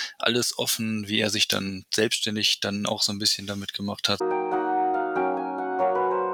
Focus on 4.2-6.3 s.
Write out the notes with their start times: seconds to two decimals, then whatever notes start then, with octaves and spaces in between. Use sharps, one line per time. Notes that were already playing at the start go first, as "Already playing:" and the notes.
Already playing: F#3 A#3 D#4
4.31 G5
4.51 F#3 A#3 D#4 F#5
4.94 F5
5.15 F#3 A#3 C#4 G5
5.37 G#5
5.58 F#5
5.79 F#3 A#3 C#4 C#5
5.95 B4
6.11 C5